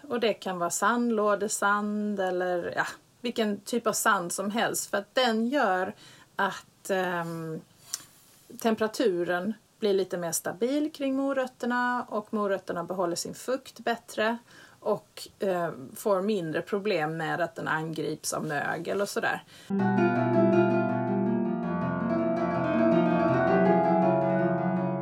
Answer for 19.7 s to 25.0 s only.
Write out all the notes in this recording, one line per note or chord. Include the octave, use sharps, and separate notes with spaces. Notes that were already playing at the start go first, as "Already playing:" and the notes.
Already playing: G3 B3
B2 F#4
B3 F4
B2 E4
G3 E4
B2 F4
B3 F4
B2
G3
A#3
F3
F2
C3
A#3
E4
F3
F2 E4
C3 E4
D#4
A#3
E4
F3 D#4
F2 D#4
E4
C3
F#4
F#2 G4
F3 G#4
F#2 E4
C#3 F4
F#2
F#4
F3
F#2
C#3